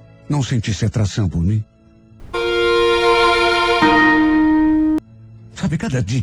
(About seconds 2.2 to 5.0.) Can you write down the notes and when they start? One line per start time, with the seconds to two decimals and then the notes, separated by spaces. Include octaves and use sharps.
2.33 F4 A#4
3.82 D#4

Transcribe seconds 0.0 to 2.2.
Não sentisse atração por mim.